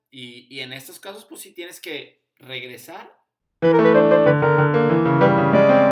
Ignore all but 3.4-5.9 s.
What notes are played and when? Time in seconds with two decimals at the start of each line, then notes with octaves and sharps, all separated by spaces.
3.62 E3 B4
3.73 A#4
3.79 A3
3.84 B4
3.94 D4 C5
4.11 D4 C5
4.26 D3 B4
4.42 D3 A#4
4.58 D3
4.74 A#3
4.89 E3
5.05 C#3
5.21 G3 B4
5.38 C#3
5.53 G#3 D5
5.69 C4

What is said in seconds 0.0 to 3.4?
Y, y en estos casos, pues sí tienes que regresar